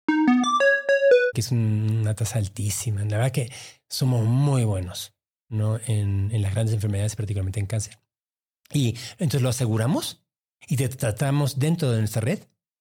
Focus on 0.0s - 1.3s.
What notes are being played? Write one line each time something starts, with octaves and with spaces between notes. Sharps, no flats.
D#4
B3
D6
C#5
C#5
B4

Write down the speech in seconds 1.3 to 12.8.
que es una tasa altísima. La verdad que somos muy buenos ¿no? en, en las grandes enfermedades, particularmente en cáncer. Y entonces lo aseguramos y te tratamos dentro de nuestra red.